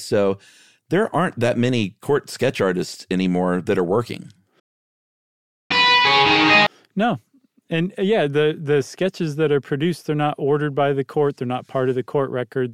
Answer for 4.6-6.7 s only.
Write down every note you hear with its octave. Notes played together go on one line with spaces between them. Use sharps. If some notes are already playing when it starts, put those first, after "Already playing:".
B4
G#4 C#5
D#3
G#4 D#5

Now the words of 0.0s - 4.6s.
So there aren't that many court sketch artists anymore that are working.